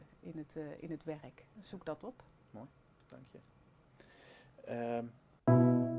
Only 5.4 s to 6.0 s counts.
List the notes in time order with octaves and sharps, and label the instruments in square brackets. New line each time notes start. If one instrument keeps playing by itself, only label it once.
[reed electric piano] B2 E4